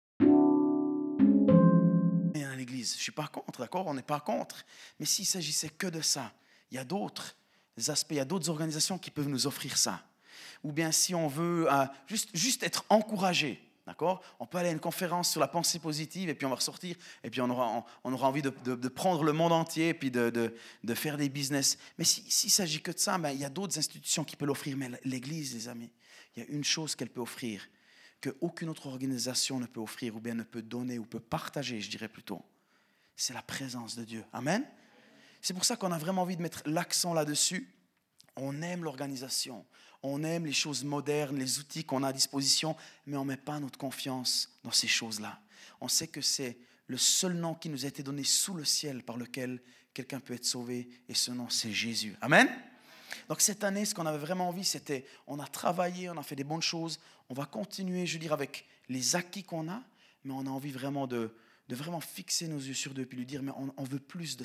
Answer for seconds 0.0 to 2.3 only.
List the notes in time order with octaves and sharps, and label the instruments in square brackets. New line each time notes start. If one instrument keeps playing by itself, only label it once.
[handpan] C4 D4 E4 F#4
G#3 C4 C#4
E3 F3 G#3 C5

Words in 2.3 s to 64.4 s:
en ait à l'église, je ne suis pas contre, d'accord On n'est pas contre. Mais s'il s'agissait que de ça, il y a d'autres aspects, il y a d'autres organisations qui peuvent nous offrir ça. Ou bien si on veut euh, juste, juste être encouragé, D'accord? On peut aller à une conférence sur la pensée positive et puis on va ressortir et puis on aura, envie de, prendre le monde entier et puis de, faire des business. Mais s'il si, s'agit que de ça, ben, il y a d'autres institutions qui peuvent l'offrir. Mais l'Église, les amis, il y a une chose qu'elle peut offrir qu'aucune autre organisation ne peut offrir ou bien ne peut donner ou peut partager, je dirais plutôt. C'est la présence de Dieu. Amen? C'est pour ça qu'on a vraiment envie de mettre l'accent là-dessus. On aime l'organisation, on aime les choses modernes, les outils qu'on a à disposition, mais on ne met pas notre confiance dans ces choses-là. On sait que c'est le seul nom qui nous a été donné sous le ciel par lequel quelqu'un peut être sauvé, et ce nom, c'est Jésus. Amen. Donc cette année, ce qu'on avait vraiment envie, c'était, on a travaillé, on a fait des bonnes choses, on va continuer, je veux dire, avec les acquis qu'on a, mais on a envie vraiment de, de vraiment fixer nos yeux sur Dieu, puis lui dire, mais on, veut plus de